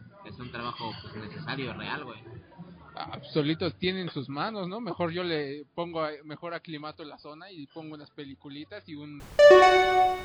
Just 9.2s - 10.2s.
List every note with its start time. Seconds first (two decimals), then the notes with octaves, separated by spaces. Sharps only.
9.39 D5
9.51 F#4
9.62 F#5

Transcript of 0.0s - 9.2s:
es un trabajo pues, necesario, real, güey. Ah, solitos tienen sus manos, ¿no? Mejor yo le pongo, a- mejor aclimato la zona y pongo unas peliculitas y un